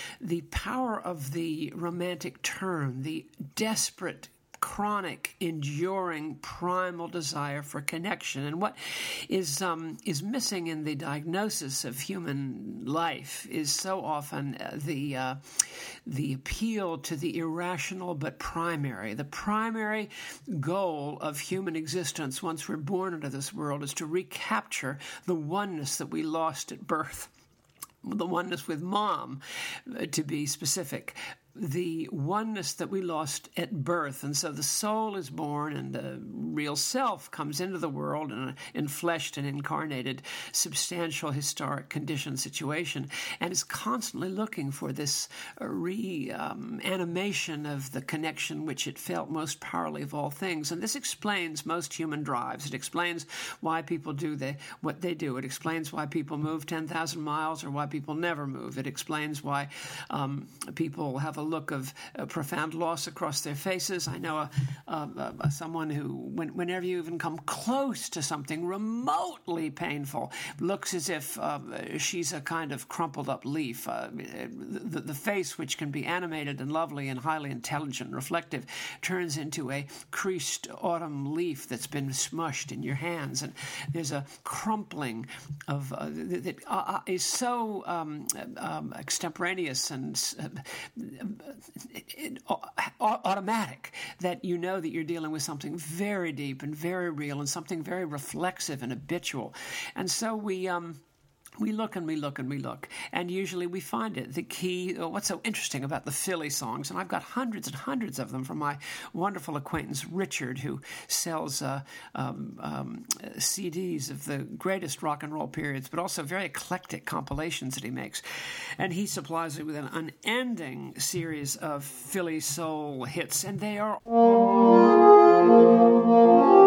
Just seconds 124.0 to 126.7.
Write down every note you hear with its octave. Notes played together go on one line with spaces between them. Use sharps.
A#3
G3
G3
A#3
F4
G#4
G#4
F4
F3
A#3
F3
A#3
A#3
A#3
F3
C#4
G4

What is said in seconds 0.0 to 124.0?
the power of the romantic turn, the desperate chronic, enduring, primal desire for connection. And what is um, is missing in the diagnosis of human life is so often uh, the uh, the appeal to the irrational but primary. The primary goal of human existence, once we're born into this world, is to recapture the oneness that we lost at birth the oneness with mom, uh, to be specific, the oneness that we lost at birth. And so the soul is born and the real self comes into the world in an enfleshed and incarnated, substantial historic condition situation and is constantly looking for this reanimation um, of the connection which it felt most powerfully of all things. And this explains most human drives. It explains why people do the, what they do. It explains why people move 10,000 miles or why people never move. It explains why um, people have a look of uh, profound loss across their faces. I know a, a, a, someone who, when, whenever you even come close to something remotely painful, looks as if uh, she's a kind of crumpled up leaf. Uh, the, the face, which can be animated and lovely and highly intelligent and reflective, turns into a creased autumn leaf that's been smushed in your hands. And there's a crumpling of uh, that uh, uh, is so um, um, extemporaneous and automatic that you know that you're dealing with something very deep and very real and something very reflexive and habitual. And so we. Um, we look and we look and we look, and usually we find it. The key, uh, what's so interesting about the Philly songs, and I've got hundreds and hundreds of them from my wonderful acquaintance Richard, who sells uh, um, um, CDs of the greatest rock and roll periods, but also very eclectic compilations that he makes. And he supplies it with an unending series of Philly soul hits, and they are